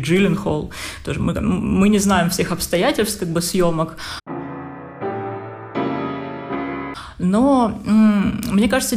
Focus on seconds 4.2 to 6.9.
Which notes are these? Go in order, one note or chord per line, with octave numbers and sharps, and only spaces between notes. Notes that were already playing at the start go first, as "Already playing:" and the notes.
F1 E2 C#3 F3
A#1 A2 G3 D4 G4
F2 C#3 G3 A#3 E4
C#2 C#3 G3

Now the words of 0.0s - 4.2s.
Джилленхол. Тоже мы, мы не знаем всех обстоятельств как бы съемок,